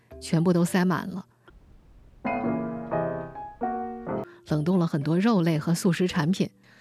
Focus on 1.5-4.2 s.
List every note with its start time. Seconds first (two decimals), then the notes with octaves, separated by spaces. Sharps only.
2.25 G1 A2 B3 F5 C7 D#7
2.44 A#2 C#3 E3 A#3
2.91 E2 C3 G#4 D#5 G#5
3.35 G#5
3.61 A#3 F#4
4.07 F2 G#2 C3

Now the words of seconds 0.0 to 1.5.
全部都塞满了，